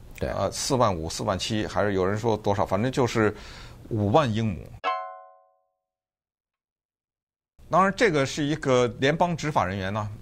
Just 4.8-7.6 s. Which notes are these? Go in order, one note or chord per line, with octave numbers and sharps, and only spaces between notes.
C#5 E5 F#5 C6